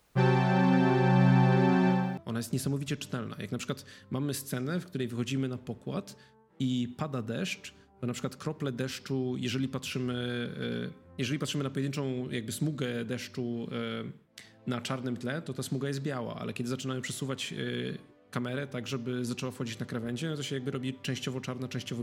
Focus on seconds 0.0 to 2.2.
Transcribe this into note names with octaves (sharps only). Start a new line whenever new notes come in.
C3 F#3 G5 A5